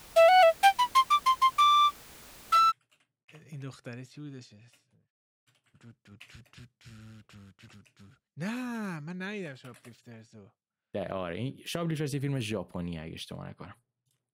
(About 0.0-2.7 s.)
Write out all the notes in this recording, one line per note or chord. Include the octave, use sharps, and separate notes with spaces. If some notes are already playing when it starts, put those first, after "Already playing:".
E5
F#5
E5
G5
B5
C6
D6
C6
C6
D6
E6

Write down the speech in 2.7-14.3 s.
این دختره چی بودش نه من ندیدم Shoplifters رو آره. این Shoplifters فیلم ژاپنی اگه اشتباه نکنم.